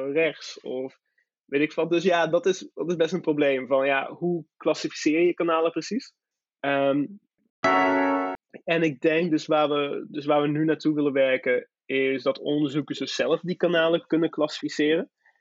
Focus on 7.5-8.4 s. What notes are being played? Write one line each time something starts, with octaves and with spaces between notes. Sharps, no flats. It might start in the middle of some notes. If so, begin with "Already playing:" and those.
C#4 F#4 A4 A#4 E5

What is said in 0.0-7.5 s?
rechts of weet ik wat. Dus ja, dat is, dat is best een probleem. Van ja, hoe klassificeer je kanalen precies? Um,